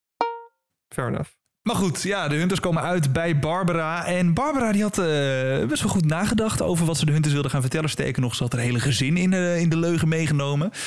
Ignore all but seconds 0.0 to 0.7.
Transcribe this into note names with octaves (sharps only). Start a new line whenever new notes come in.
A#4